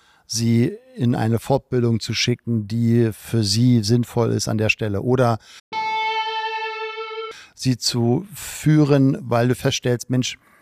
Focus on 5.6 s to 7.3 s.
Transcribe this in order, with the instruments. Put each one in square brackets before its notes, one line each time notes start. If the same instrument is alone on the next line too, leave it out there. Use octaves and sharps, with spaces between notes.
[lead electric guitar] A4